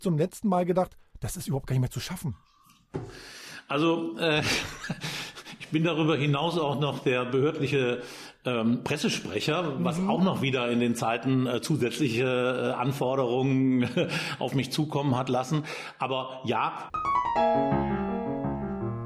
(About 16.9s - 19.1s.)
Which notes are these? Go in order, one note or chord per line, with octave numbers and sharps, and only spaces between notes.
D#6
C#6
B5
A#5
A#3 E5 G#5
C#3
C#2
G3
A#3
C#3
C#2
G3
A#2